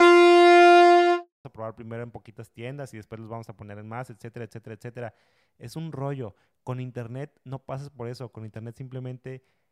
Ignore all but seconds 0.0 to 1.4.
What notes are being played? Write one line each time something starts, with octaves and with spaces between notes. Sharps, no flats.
F4